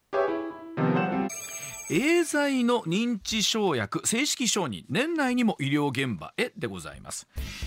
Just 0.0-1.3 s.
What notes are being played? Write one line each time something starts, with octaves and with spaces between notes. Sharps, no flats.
G4 G#4 B4 C#5 E5 G#5
E4
E4
C3 D#3 F3 B3 D#4
F#3 G3 C5 F#5 E7
G3 C4 F4 A4